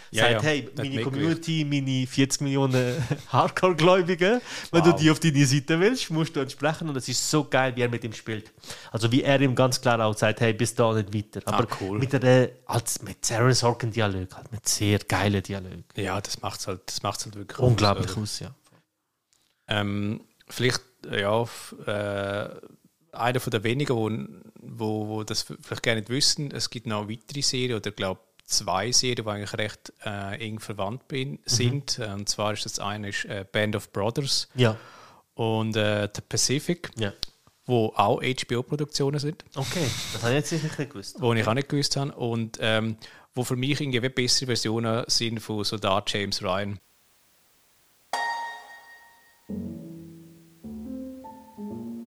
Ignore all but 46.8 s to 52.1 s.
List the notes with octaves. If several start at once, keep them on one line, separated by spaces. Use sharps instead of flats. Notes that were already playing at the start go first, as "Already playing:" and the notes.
A#5
F#1
E3
D2
C4
A5
G#3
A#2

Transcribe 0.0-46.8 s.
ja, sagt, ja. hey, meine Community, meine 40 Millionen Hardcore-Gläubigen, wenn wow. du die auf deine Seite willst, musst du entsprechen. Und es ist so geil, wie er mit ihm spielt. Also wie er ihm ganz klar auch gesagt, hey, bis da nicht weiter. Aber ah, cool. mit, der, als, mit Sarah Sorkin Dialog, halt mit sehr geilen Dialog. Ja, das macht es halt, halt wirklich unglaublich aus, aus ja. Ähm, vielleicht, ja, äh, einer von der wenigen, wo, wo, wo das vielleicht gerne nicht wissen, es gibt noch weitere Serien oder glaube zwei Serien, die eigentlich recht äh, eng verwandt bin, mhm. sind. Mhm. Und zwar ist das eine ist, äh, Band of Brothers ja. und äh, The Pacific. Ja wo auch HBO-Produktionen sind. Okay, das habe ich jetzt nicht gewusst. Wo ich auch nicht gewusst habe. Und ähm, wo für mich irgendwie bessere Versionen sind von Soldat James Ryan.